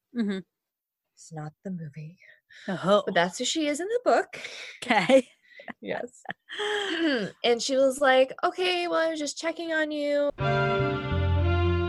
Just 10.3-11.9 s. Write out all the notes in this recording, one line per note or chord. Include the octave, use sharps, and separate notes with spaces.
C#3 G3 A3 F5
C3 D4
F2
F4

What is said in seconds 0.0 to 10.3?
Mm-hmm. It's not the movie, Oh. but that's who she is in the book. Okay. Yes. and she was like, okay, well, I was just checking on you.